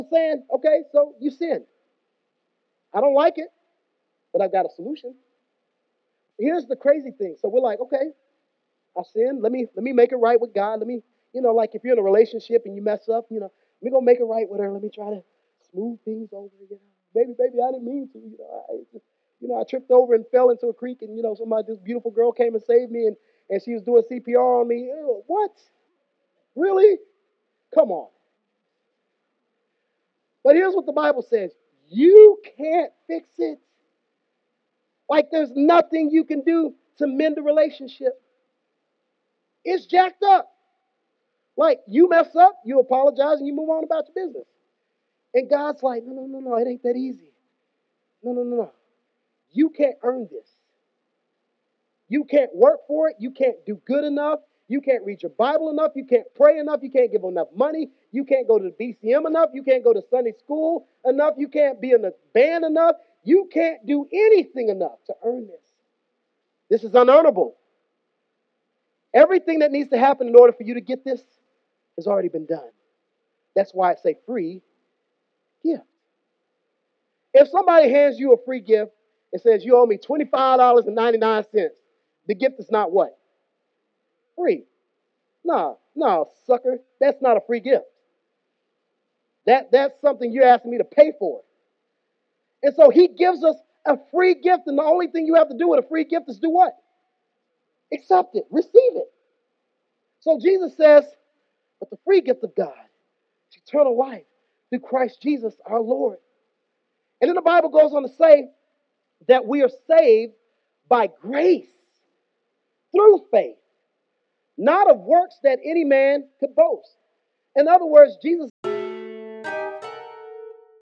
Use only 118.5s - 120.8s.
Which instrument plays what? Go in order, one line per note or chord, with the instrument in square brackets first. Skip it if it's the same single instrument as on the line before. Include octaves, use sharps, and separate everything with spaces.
[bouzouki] A3 [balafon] F#4 G#4
[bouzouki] D#4 G4 G#5
A4 A#4 F#5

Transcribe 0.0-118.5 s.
he's saying, okay, so you sin. I don't like it but I've got a solution. Here's the crazy thing. So we're like, okay, I sinned. Let me let me make it right with God. Let me, you know, like if you're in a relationship and you mess up, you know, let me go make it right with her. Let me try to smooth things over. You know, baby, baby, I didn't mean to. You know, I you know, I tripped over and fell into a creek, and you know, somebody, this beautiful girl came and saved me, and and she was doing CPR on me. Ew, what? Really? Come on. But here's what the Bible says: you can't fix it. Like there's nothing you can do to mend a relationship. It's jacked up. Like you mess up, you apologize, and you move on about your business. And God's like, no, no, no, no, it ain't that easy. No, no, no, no. You can't earn this. You can't work for it. You can't do good enough. You can't read your Bible enough. You can't pray enough. You can't give enough money. You can't go to the BCM enough. You can't go to Sunday school enough. You can't be in the band enough. You can't do anything enough to earn this. This is unearnable. Everything that needs to happen in order for you to get this has already been done. That's why I say free gift. If somebody hands you a free gift and says you owe me $25.99, the gift is not what? Free. No, no, sucker. That's not a free gift. That, that's something you're asking me to pay for. And so he gives us a free gift, and the only thing you have to do with a free gift is do what? Accept it, receive it. So Jesus says, but the free gift of God is eternal life through Christ Jesus our Lord. And then the Bible goes on to say that we are saved by grace through faith, not of works that any man could boast. In other words, Jesus